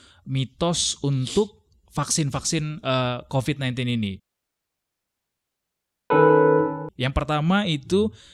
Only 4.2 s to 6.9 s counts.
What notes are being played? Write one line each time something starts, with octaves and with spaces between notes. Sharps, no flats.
D#3 C#4 A4 B4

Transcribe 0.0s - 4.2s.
mitos untuk vaksin-vaksin uh, COVID-19 ini.